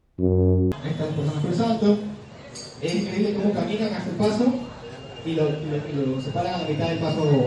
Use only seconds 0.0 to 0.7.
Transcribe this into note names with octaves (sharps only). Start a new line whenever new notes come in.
F#2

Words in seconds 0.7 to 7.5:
estas personas cruzando. Es increíble cómo caminan hasta el paso y lo, lo, separan a la mitad del paso